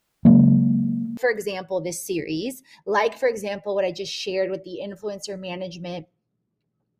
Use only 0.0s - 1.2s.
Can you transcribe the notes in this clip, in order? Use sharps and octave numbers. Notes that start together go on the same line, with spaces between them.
C#3 F#3 G#3 A#3